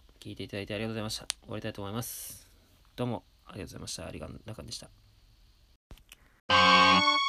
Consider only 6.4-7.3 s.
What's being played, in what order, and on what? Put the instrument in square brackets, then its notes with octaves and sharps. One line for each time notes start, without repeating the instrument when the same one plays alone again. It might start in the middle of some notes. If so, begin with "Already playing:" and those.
[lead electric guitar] F#2 [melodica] C5 [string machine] C#6
[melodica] D4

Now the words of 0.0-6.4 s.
聞いていただいてありがとうございました。終わりたいと思います。どうもありがとうございました。ありがとうラカンでした。